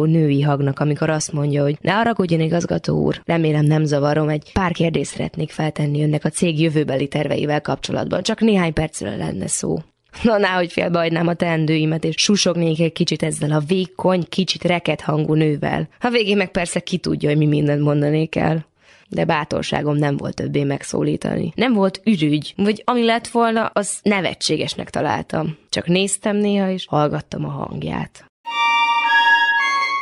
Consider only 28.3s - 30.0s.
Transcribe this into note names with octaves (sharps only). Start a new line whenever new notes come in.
A#5 D6
A#5 G#6
C#6 C7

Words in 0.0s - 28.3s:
női hagnak, amikor azt mondja, hogy ne haragudjon igazgató úr, remélem nem zavarom, egy pár kérdést szeretnék feltenni önnek a cég jövőbeli terveivel kapcsolatban, csak néhány percre lenne szó. Na, náhogy félbehagynám a teendőimet, és susognék egy kicsit ezzel a vékony, kicsit reket hangú nővel. A végén meg persze ki tudja, hogy mi mindent mondanék el de bátorságom nem volt többé megszólítani. Nem volt ürügy, vagy ami lett volna, az nevetségesnek találtam. Csak néztem néha, és hallgattam a hangját.